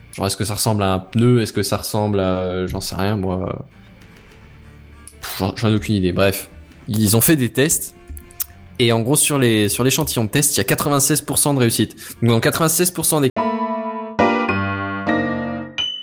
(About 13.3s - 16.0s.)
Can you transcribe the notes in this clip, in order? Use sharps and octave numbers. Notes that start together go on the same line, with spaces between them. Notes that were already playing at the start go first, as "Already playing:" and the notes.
A3 A#3 B5
A#3 D4 F4 G4 A#4 B4
G2 D#7
F#1 A#3 D4 D#4 A#6
F#7